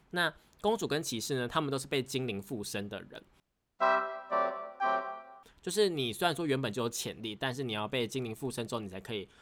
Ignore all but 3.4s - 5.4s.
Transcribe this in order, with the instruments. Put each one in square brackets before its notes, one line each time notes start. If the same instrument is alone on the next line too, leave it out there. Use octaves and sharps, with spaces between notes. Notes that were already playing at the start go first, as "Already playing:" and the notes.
[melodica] G3 C4 G4 C5 [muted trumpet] E5
[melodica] F#3 A3 C4 G4 [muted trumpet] D5
[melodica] F#3 A3 C4 G4 [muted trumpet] G5